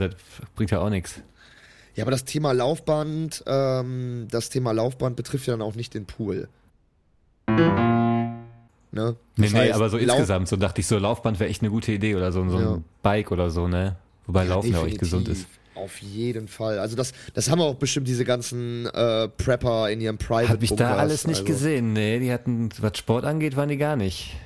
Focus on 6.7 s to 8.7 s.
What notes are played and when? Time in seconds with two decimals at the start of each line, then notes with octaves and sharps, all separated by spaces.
7.48 A2
7.58 E3
7.67 G2
7.77 A#2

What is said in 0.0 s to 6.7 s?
Das bringt ja auch nichts. Ja, aber das Thema Laufband, ähm, das Thema Laufband betrifft ja dann auch nicht den Pool.